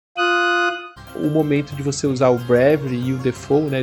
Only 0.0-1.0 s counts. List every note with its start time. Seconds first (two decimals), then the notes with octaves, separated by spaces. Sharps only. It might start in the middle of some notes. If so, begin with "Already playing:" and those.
0.17 F4 D#6 F#6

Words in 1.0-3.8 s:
o momento de você usar o Bravery e o Default, né?